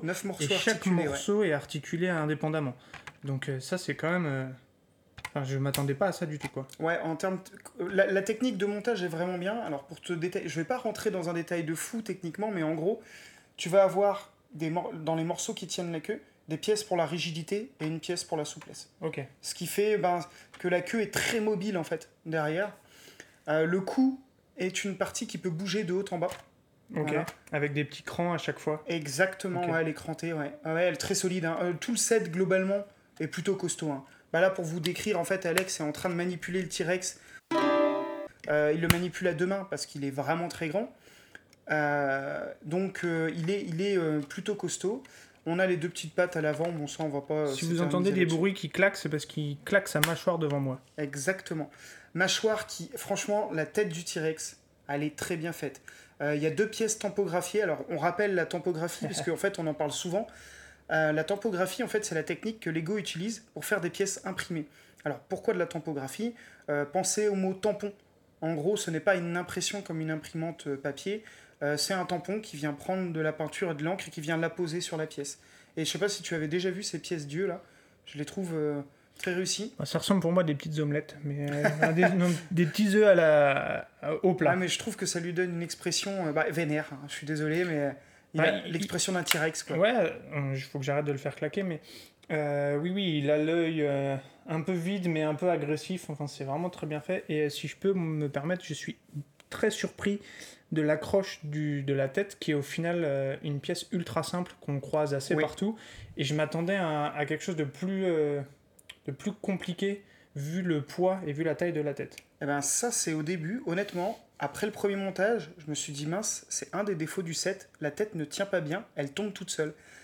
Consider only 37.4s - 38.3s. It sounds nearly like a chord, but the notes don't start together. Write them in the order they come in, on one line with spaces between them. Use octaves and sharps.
E4 D#5 G4 D4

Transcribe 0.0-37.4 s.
Neuf morceaux Et chaque ouais. morceau est articulé indépendamment. Donc euh, ça, c'est quand même... euh, Enfin, je m'attendais pas à ça du tout, quoi. Ouais, en termes, la, la technique de montage est vraiment bien. Alors pour te détailler, je vais pas rentrer dans un détail de fou techniquement, mais en gros, tu vas avoir des mor- dans les morceaux qui tiennent la queue des pièces pour la rigidité et une pièce pour la souplesse. Ok. Ce qui fait ben, que la queue est très mobile en fait derrière. Euh, le cou est une partie qui peut bouger de haut en bas. Ok. Voilà. Avec des petits crans à chaque fois. Exactement, Ok. ouais, elle est crantée, ouais. Ah ouais, elle est très solide. hein. Euh, tout le set globalement est plutôt costaud. hein. Bah là, pour vous décrire, en fait, Alex est en train de manipuler le T-Rex.